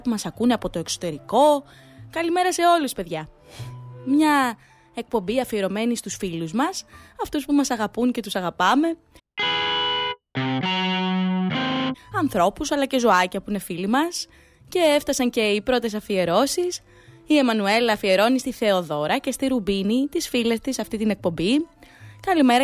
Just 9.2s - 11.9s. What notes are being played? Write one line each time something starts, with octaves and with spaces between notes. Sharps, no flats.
G#4 B4
C3
F#3 A#5
D#2 C4